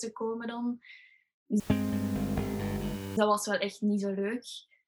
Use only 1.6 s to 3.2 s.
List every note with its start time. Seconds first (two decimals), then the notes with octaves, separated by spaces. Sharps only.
1.70 G2 G#3 C4
1.92 G2
2.15 G1
2.36 G1
2.59 G2
2.80 G2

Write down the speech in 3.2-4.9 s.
dat was wel echt niet zo leuk.